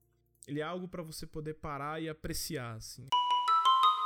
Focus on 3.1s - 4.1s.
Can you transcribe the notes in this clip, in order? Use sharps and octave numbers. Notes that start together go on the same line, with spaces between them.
B5
B5
E6
C6
D#6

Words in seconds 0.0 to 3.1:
ele é algo para você poder parar e apreciar, assim.